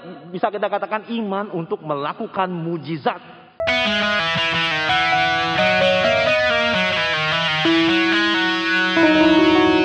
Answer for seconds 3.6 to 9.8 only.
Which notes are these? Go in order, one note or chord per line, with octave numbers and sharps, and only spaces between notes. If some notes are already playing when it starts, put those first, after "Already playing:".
Already playing: E5
B3
G#3
G#3
E3
E3
E3
D#3
E3 F#5
F#5
F#3 D#5
F#3 C#5
A#3 E5
B3 D#5
A#3
F#3
F#3
E3
D#3
E3
D#3
E3 E4
F#3
G#3
F#3
E4
D#4
D#4
E4
F#4
F#4